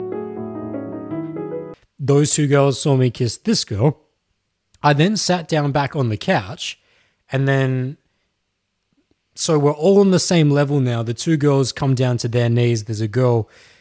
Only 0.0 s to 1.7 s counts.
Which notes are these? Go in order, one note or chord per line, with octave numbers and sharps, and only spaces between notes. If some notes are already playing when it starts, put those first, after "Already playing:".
Already playing: A2 F#3 F#4
A3 G#4
A2 F#4
D#4
A2
C#4
F#3
D#4
D#3 E4
F#3 G#4
B4